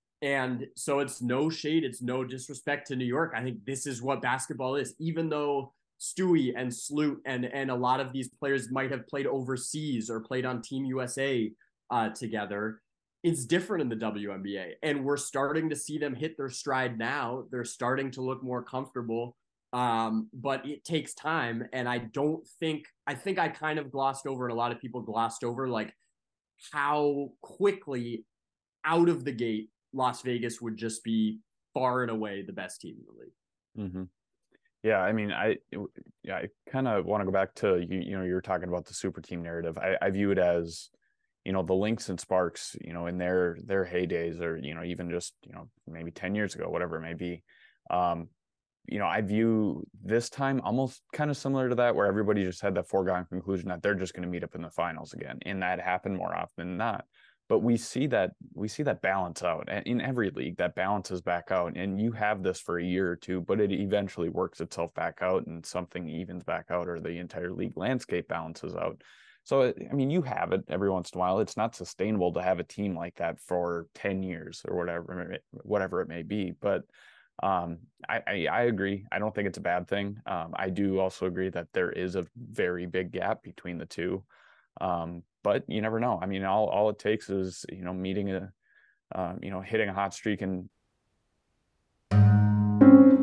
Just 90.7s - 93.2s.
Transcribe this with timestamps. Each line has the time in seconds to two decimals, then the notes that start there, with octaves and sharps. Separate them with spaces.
92.11 G#2
92.81 C4 C#4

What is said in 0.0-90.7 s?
And so it's no shade, it's no disrespect to New York. I think this is what basketball is. Even though Stewie and Sloot and and a lot of these players might have played overseas or played on Team USA uh, together, it's different in the WNBA. And we're starting to see them hit their stride now. They're starting to look more comfortable. Um, but it takes time. And I don't think, I think I kind of glossed over, and a lot of people glossed over like how quickly out of the gate Las Vegas would just be far and away the best team in the league. Mm-hmm. Yeah, I mean, I yeah, I kind of want to go back to you. You know, you're talking about the super team narrative. I, I view it as, you know, the Lynx and Sparks. You know, in their their heydays, or you know, even just you know, maybe ten years ago, whatever it may be. Um, you know, I view this time almost kind of similar to that, where everybody just had that foregone conclusion that they're just going to meet up in the finals again, and that happened more often than not but we see that we see that balance out in every league that balances back out and you have this for a year or two but it eventually works itself back out and something evens back out or the entire league landscape balances out so i mean you have it every once in a while it's not sustainable to have a team like that for 10 years or whatever whatever it may be but um, I, I, I agree. I don't think it's a bad thing. Um, I do also agree that there is a very big gap between the two. Um, but you never know. I mean, all all it takes is you know meeting a, um, you know, hitting a hot streak in